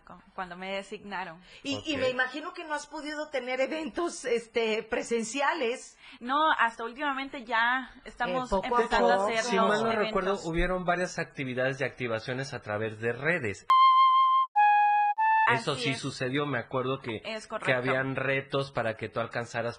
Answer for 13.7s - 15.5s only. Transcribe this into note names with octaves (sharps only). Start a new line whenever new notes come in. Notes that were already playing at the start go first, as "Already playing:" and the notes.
Already playing: C6
G#5
A5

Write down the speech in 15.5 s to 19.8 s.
Eso sí es. sucedió. Me acuerdo que, que habían retos para que tú alcanzaras